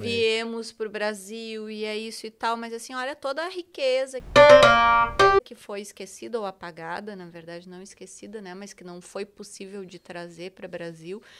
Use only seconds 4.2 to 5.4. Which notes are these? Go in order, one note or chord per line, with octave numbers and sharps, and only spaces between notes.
D4
C4
A#3
G4